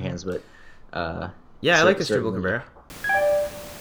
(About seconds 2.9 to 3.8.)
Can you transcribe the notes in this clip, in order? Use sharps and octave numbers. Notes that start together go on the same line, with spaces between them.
G#6
G5
D5